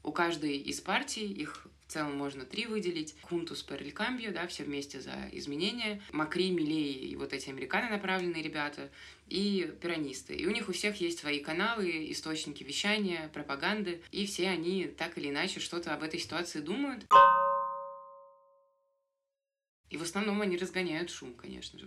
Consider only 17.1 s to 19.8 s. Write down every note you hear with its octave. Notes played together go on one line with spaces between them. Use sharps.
C#5 A#5 C6 D#6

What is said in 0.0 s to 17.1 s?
У каждой из партий их в целом можно три выделить. Juntos por el Cambio, да, все вместе за изменения. Макри, Милей и вот эти американо направленные ребята и пиранисты. И у них у всех есть свои каналы, источники вещания, пропаганды, и все они так или иначе что-то об этой ситуации думают.